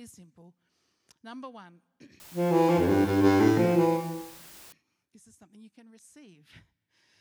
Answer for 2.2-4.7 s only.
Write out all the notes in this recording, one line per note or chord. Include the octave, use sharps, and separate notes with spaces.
F3
E3
F3
F2
G2
G2
G2
A2
F3
E3